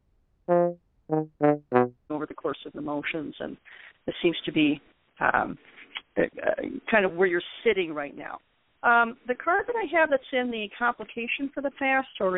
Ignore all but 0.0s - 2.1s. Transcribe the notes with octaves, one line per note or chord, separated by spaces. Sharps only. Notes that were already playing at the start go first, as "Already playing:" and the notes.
F3
D#3
D3
B2